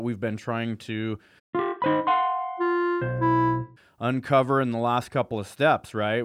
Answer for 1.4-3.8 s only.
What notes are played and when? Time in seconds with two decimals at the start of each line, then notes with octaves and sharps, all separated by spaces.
1.55 F4 G4
1.82 D#4 C5 B5
2.07 F5 F#5 C6
2.60 F4
3.01 B1 C5
3.20 E4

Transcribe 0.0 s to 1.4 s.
we've been trying to